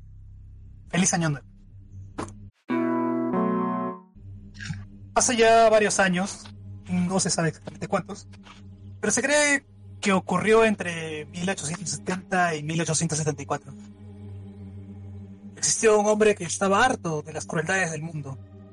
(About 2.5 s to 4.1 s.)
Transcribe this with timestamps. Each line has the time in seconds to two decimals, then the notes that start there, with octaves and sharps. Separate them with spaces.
2.70 B2 E4
3.33 F#3 A3 C6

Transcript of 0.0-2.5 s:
Feliz Año Nuevo.